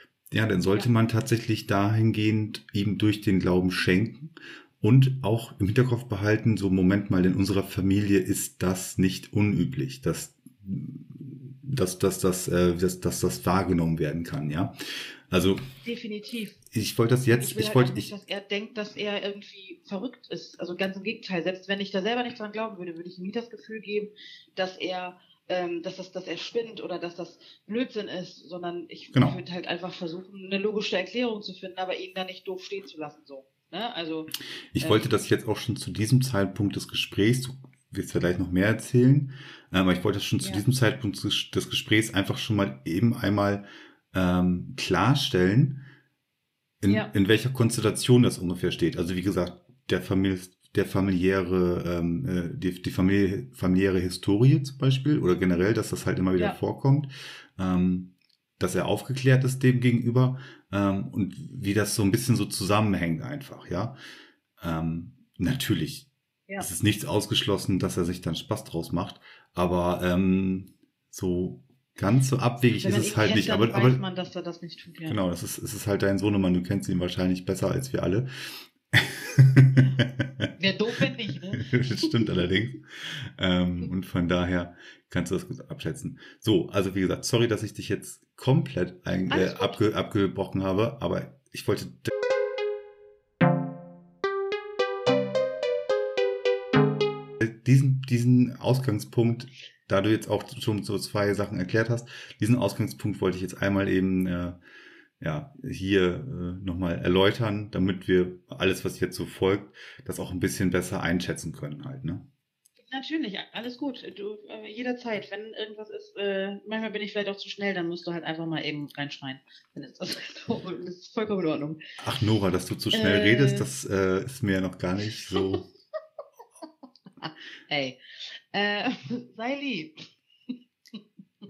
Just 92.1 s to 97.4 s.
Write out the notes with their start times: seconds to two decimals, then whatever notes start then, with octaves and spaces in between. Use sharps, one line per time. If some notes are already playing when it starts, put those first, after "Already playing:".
Already playing: G#4 C5
92.23 B4
92.30 G#4 C5
92.58 G#4
93.41 D3 F3 C4
94.24 G4
94.52 G#4
94.79 G4 B4
95.06 C3 G3 C4 B4 D5
95.35 C5 D#5
95.63 B4 D5
95.89 G#4 C5
96.17 G4 B4
96.45 G4 B4
96.73 D3 G#3 C4 G#4
97.01 G#4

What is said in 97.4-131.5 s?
diesen, diesen Ausgangspunkt, da du jetzt auch schon so zwei Sachen erklärt hast, diesen Ausgangspunkt wollte ich jetzt einmal eben äh, ja, hier äh, nochmal erläutern, damit wir alles, was jetzt so folgt, das auch ein bisschen besser einschätzen können halt, ne? Natürlich, alles gut. Du, äh, jederzeit, wenn irgendwas ist, äh, manchmal bin ich vielleicht auch zu schnell, dann musst du halt einfach mal eben reinschreien. Dann ist das, das ist vollkommen in Ordnung. Ach, Nora, dass du zu schnell Äh. redest, das äh, ist mir ja noch gar nicht so. Ey, äh, sei lieb.